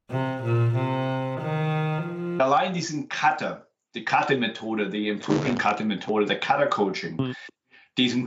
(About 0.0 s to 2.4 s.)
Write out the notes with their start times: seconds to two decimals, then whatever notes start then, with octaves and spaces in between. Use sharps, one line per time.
0.11 C3
0.43 A#2
0.75 C3
1.41 D#3
2.06 F3